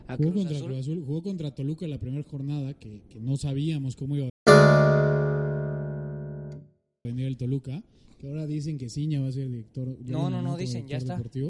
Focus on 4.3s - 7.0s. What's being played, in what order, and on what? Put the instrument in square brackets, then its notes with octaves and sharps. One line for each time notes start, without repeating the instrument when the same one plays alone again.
[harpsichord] D2 G#3 D5